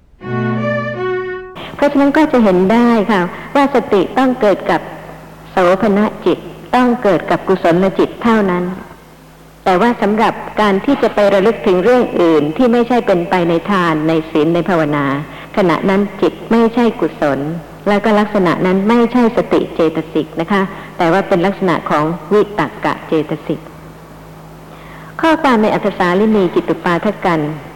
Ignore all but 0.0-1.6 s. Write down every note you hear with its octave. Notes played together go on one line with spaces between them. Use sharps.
B2 A3 F#4
D5
F#4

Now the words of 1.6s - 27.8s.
เพราะฉะนั้นก็จะเห็นได้ค่ะว่าสติต้องเกิดกับโสภณจิตต้องเกิดกับกุศลจิตเท่านั้นแต่ว่าสำหรับการที่จะไประลึกถึงเรื่องอื่นที่ไม่ใช่เป็นไปในทานในศีลในภาวนาขณะนั้นจิตไม่ใช่กุศลแล้วก็ลักษณะนั้นไม่ใช่สติเจตสิกนะคะแต่ว่าเป็นลักษณะของวิตักกะเจตสิกข้อความในอัตสาลินีจิตุปาทกัน